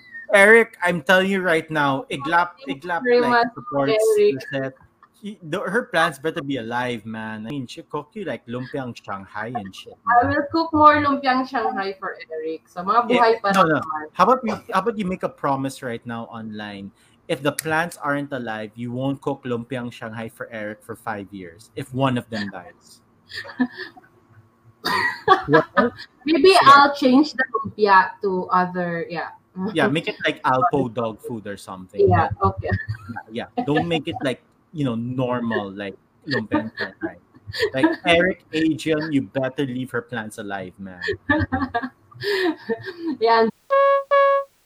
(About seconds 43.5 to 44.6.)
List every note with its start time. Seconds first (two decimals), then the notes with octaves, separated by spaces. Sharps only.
43.71 C#5
44.11 C#5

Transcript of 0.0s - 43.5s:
Eric, I'm telling you right now, Iglap, Iglap like supports Eric. The, her plans better be alive, man. I mean, she cook you like lumpiang Shanghai and shit. I will cook more lumpiang Shanghai for Eric. So mga buhay Eh, pa no, no. How about we? How about you make a promise right now online? If the plants aren't alive, you won't cook lumpiang Shanghai for Eric for five years. If one of them dies. Maybe Yeah. I'll change the lumpia to other yeah. yeah, make it like Alpo dog food or something. Yeah, okay. yeah don't make it like you know normal like lumpiang Shanghai. like eric adrian you better leave her plants alive man Yan,